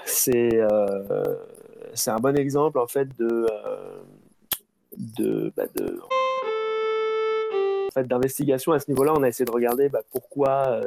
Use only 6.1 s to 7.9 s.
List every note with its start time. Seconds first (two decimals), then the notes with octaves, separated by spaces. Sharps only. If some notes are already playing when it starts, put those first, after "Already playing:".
Already playing: C5
6.44 A4
7.52 G4